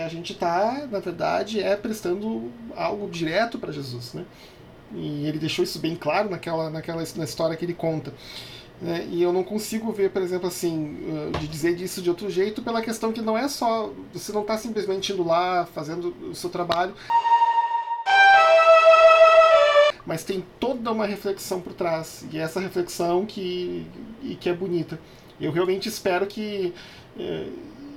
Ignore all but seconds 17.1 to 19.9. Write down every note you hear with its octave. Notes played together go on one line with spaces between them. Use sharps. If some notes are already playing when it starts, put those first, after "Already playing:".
Already playing: A#5
G5
E5
D5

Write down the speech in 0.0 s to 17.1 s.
a gente está, na verdade, é prestando algo direto para Jesus, né? E ele deixou isso bem claro naquela, naquela na história que ele conta. Né? E eu não consigo ver, por exemplo, assim, de dizer disso de outro jeito, pela questão que não é só. Você não está simplesmente indo lá, fazendo o seu trabalho,